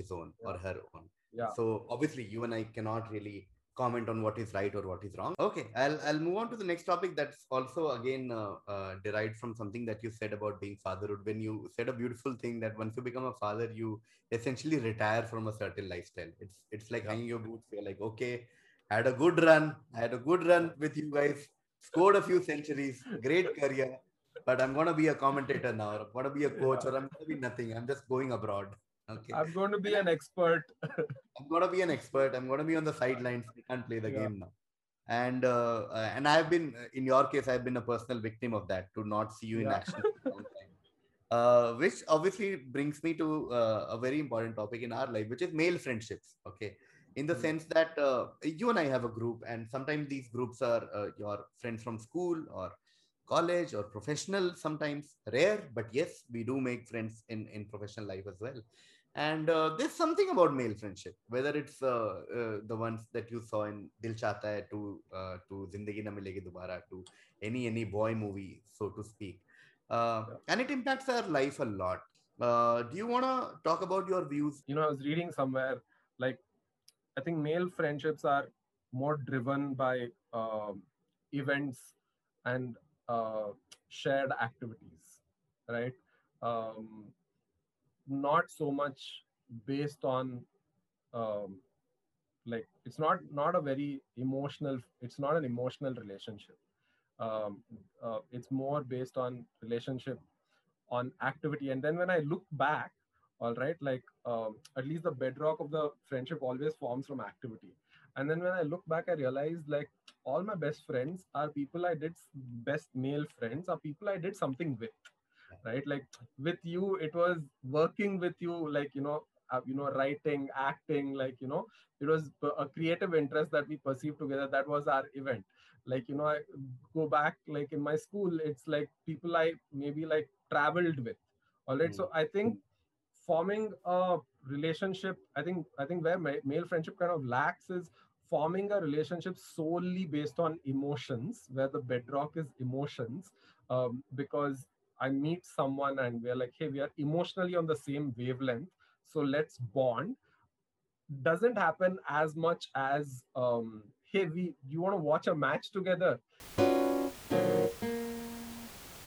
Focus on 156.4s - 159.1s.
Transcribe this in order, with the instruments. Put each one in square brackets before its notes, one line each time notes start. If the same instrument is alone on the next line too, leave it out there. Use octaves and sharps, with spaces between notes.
[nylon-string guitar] C#4 D#4 F4 F#4 B4 D5
A#2 D3 D#3 F3 F#3 A#3
A#3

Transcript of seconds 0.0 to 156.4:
his own yeah. or her own yeah. So obviously you and i cannot really comment on what is right or what is wrong. Okay i'll i'll move on to the next topic that's also again uh, uh, derived from something that you said about being fatherhood. When you said a beautiful thing that once you become a father you essentially retire from a certain lifestyle. It's it's like hanging your boots. You're like okay I had a good run. I had a good run with you guys. Scored a few centuries. Great career. But i'm going to be a commentator now. Or i'm going to be a coach yeah. or i'm going to be nothing. I'm just going abroad Okay. I'm going to be an expert. I'm going to be an expert. I'm going to be on the sidelines. I can't play the yeah. game now. And uh, uh, and I've been in your case, I've been a personal victim of that to not see you in action. uh, which obviously brings me to uh, a very important topic in our life, which is male friendships. Okay, in the mm sense that uh, you and I have a group, and sometimes these groups are uh, your friends from school or college or professional sometimes rare but yes we do make friends in in professional life as well and uh, there's something about male friendship whether it's uh, uh, the ones that you saw in dil chahta hai to uh, to zindagi na milegi dobara to any any boy movie so to speak. Uh, and it impacts our life a lot. Uh, do you want to talk about your views? You know i was reading somewhere like i think male friendships are more driven by um, events and uh, shared activities, right? Um, not so much based on um, like it's not not a very emotional. It's not an emotional relationship. Um, uh, it's more based on relationship on activity. And then when I look back all right like um, at least the bedrock of the friendship always forms from activity and then when i look back i realized like all my best friends are people i did best male friends are people i did something with right? Like with you it was working with you like you know uh, you know writing acting like you know it was a creative interest that we perceived together. That was our event. Like you know i go back like in my school it's like people i maybe like traveled with. All right? Mm. so i think forming a relationship i think i think where male friendship kind of lacks is forming a relationship solely based on emotions where the bedrock is emotions um, because i meet someone and we're like hey we are emotionally on the same wavelength so let's bond. Doesn't happen as much as um, hey we you want to watch a match together?